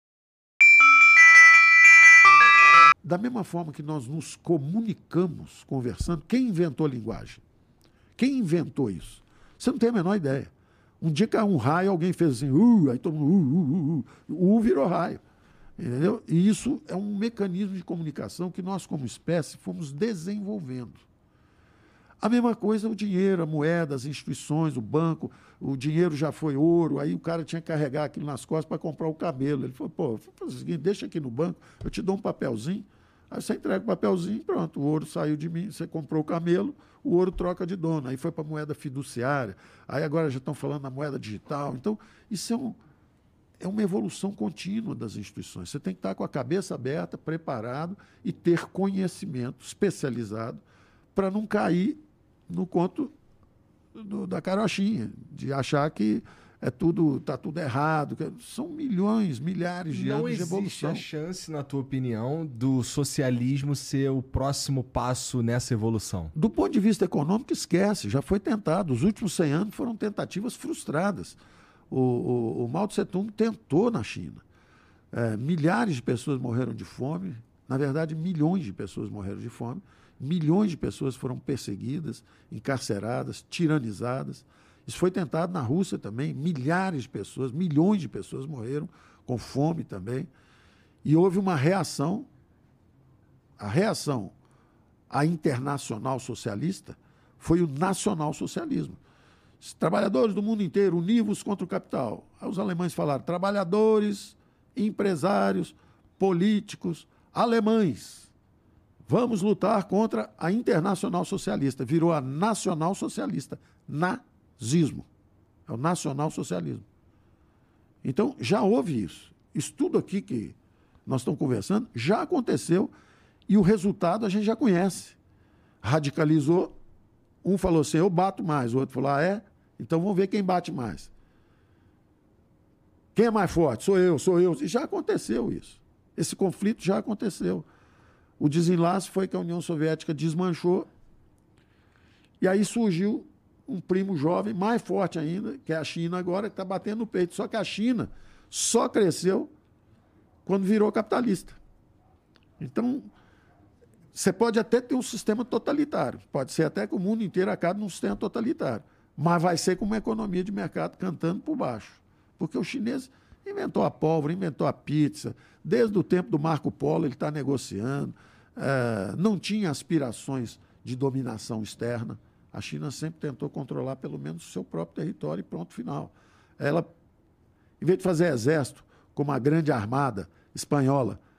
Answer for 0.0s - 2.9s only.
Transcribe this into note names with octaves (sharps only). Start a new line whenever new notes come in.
D7
E6
D7
B6
B6
D7
D7
B6
D6
G#6
D#7
E6